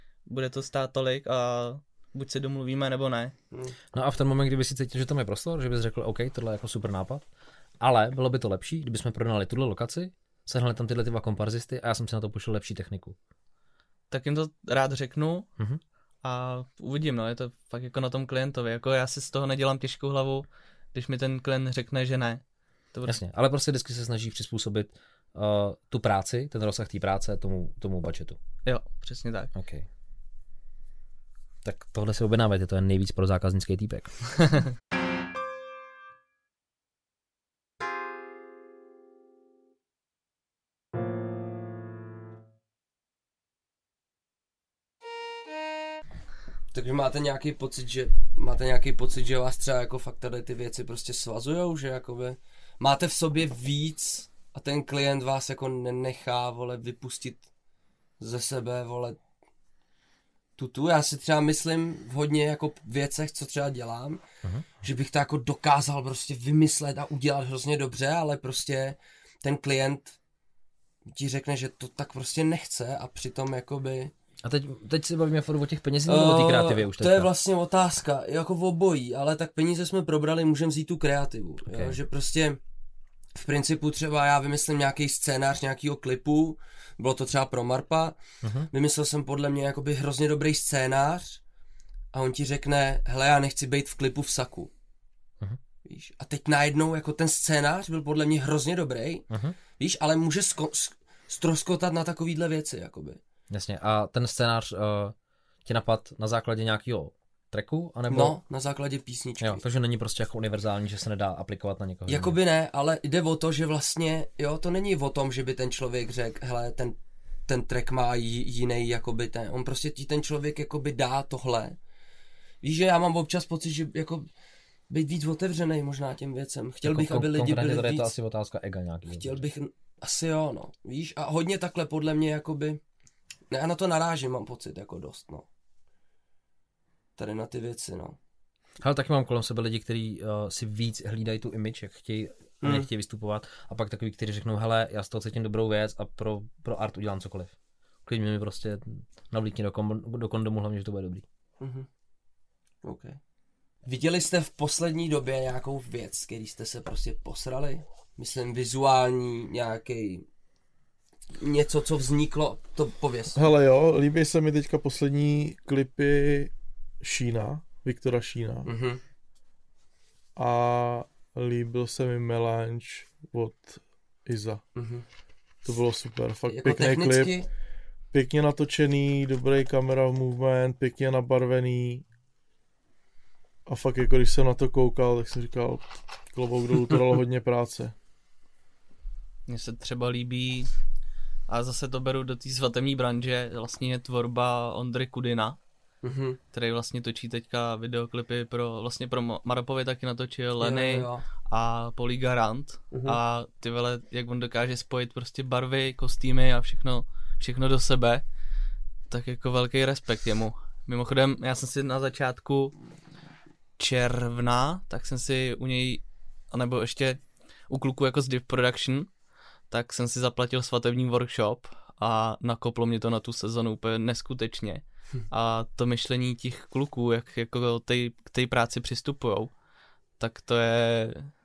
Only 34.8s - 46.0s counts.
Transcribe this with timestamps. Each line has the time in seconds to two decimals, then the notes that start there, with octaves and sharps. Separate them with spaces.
34.91 A#1 F2 F#3 C4 G#6 D7
35.35 C5 D6
37.80 C4 F4 G4 G#4
40.93 A2 F3 A#3
45.03 A#4
45.48 D#4